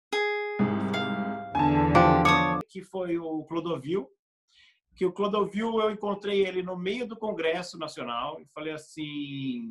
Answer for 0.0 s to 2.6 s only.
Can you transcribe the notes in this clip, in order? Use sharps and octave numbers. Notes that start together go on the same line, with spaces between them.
G#4
C2 G#2
F5
E2 D3 G#5 A5
F3 D4 G4
C#5 A5 D6 D#6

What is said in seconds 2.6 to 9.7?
que foi o Clodovil, que o Clodovil eu encontrei ele no meio do Congresso Nacional. E falei assim